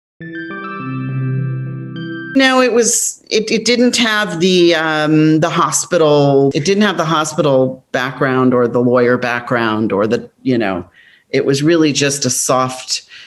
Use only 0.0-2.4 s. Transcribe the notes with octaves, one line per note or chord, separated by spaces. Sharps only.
E3 A6
G6
G3 D6
E6
C3
C3
E3
E3
E3 G6